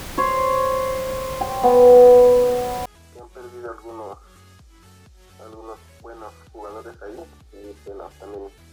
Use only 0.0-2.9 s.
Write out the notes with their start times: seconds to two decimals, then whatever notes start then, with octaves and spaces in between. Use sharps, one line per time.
0.18 C5 C#5
1.41 G5
1.63 B3